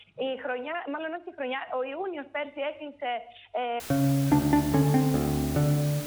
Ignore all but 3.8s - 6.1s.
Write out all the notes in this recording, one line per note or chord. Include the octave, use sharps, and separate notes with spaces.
C#3
D2 D4
D4
D3 C#4
C4
D2
D3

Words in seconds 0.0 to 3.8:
Η χρονιά, μάλλον όχι η χρονιά, ο Ιούνιος πέρσι έκλεισε ε,